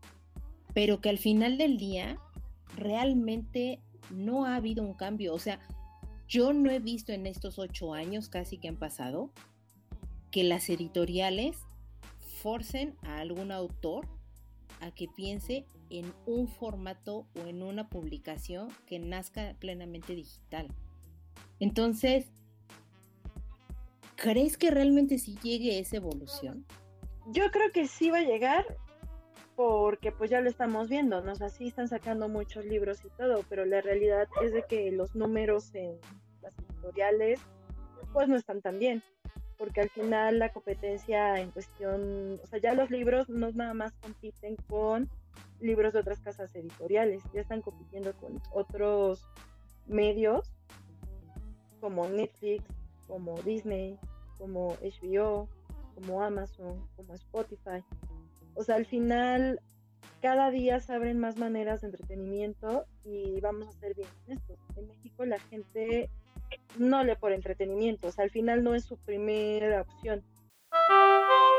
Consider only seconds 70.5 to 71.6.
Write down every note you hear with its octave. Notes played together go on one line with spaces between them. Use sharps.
E5
G4
C5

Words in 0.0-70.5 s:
pero que al final del día realmente no ha habido un cambio. O sea, yo no he visto en estos ocho años casi que han pasado que las editoriales forcen a algún autor a que piense en un formato o en una publicación que nazca plenamente digital. Entonces, ¿crees que realmente sí llegue esa evolución? Yo creo que sí va a llegar porque pues ya lo estamos viendo, ¿no? O sí están sacando muchos libros y todo, pero la realidad es de que los números en las editoriales pues no están tan bien porque al final la competencia en cuestión, o sea, ya los libros no nada más compiten con libros de otras casas editoriales, ya están compitiendo con otros medios como Netflix, como Disney, como HBO, como Amazon, como Spotify. O sea, al final cada día se abren más maneras de entretenimiento y vamos a ser bien honestos. En México la gente no lee por entretenimiento, o sea, al final no es su primera opción